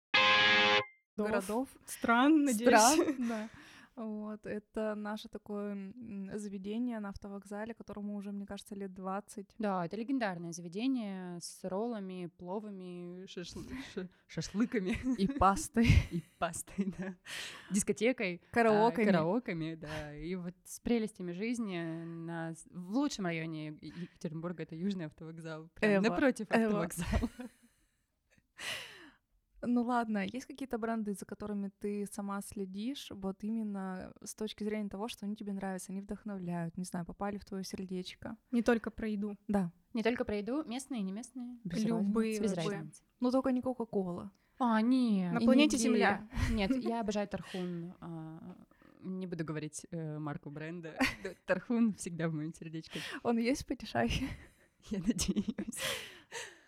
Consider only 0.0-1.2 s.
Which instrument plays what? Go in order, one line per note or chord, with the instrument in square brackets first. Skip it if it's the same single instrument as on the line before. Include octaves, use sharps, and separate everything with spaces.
[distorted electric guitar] G#4 C5